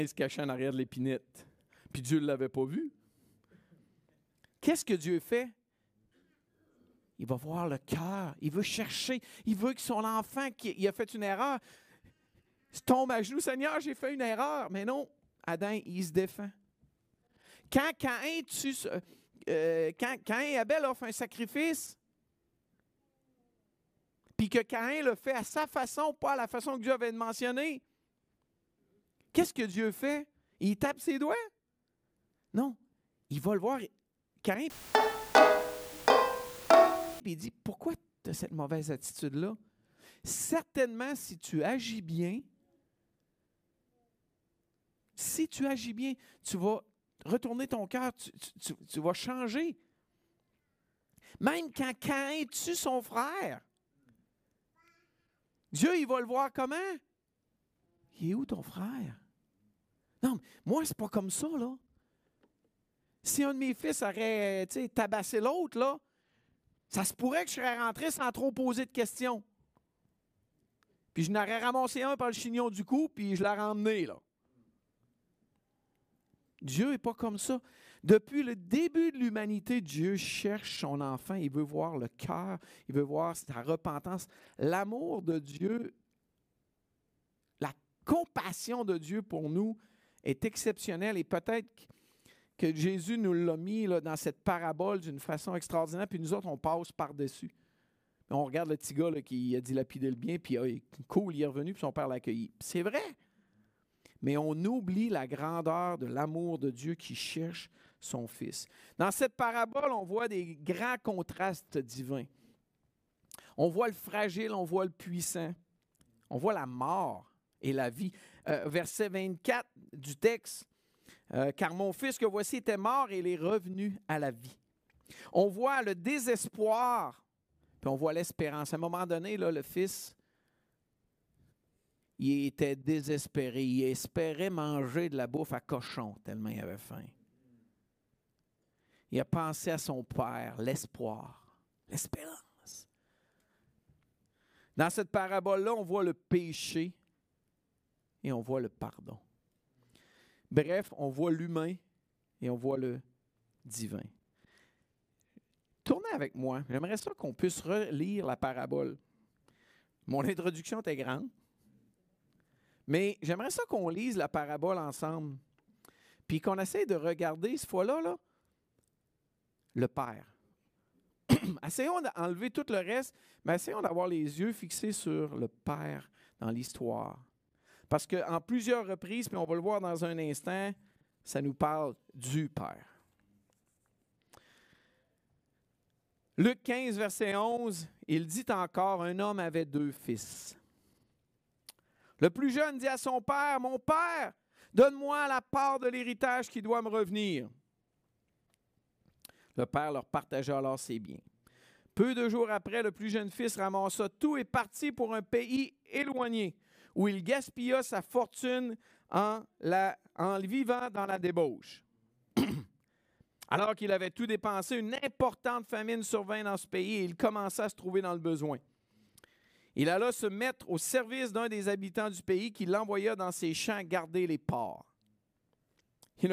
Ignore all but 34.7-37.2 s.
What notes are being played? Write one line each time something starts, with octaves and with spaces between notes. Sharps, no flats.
A4
D#4 G#4 B4
B4 C5
E4 F#4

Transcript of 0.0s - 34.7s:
il se cachait en arrière de l'épinette. Puis Dieu ne l'avait pas vu. Qu'est-ce que Dieu fait? Il va voir le cœur. Il veut chercher. Il veut que son enfant qui a fait une erreur tombe à genoux. Seigneur, j'ai fait une erreur. Mais non, Adam, il se défend. Quand Caïn tue, euh, quand, quand Abel offre un sacrifice, puis que Caïn le fait à sa façon, pas à la façon que Dieu avait mentionné, qu'est-ce que Dieu fait? Il tape ses doigts? Non. Il va le voir, Caïn,